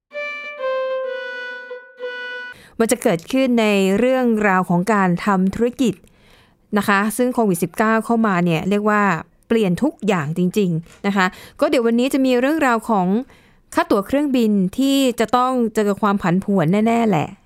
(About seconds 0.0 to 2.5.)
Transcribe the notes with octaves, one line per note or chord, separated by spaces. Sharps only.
D5
C5
B4
B4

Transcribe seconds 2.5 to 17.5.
มันจะเกิดขึ้นในเรื่องราวของการทำธุรกิจ นะคะ ซึ่งโควิด -19 เข้ามาเนี่ยเรียกว่า เปลี่ยนทุกอย่างจริง ๆนะคะก็เดี๋ยววันนี้จะมีเรื่องราวของค่าตั๋วเครื่องบินที่จะต้องเจอความผันผวนแน่ ๆ แหละ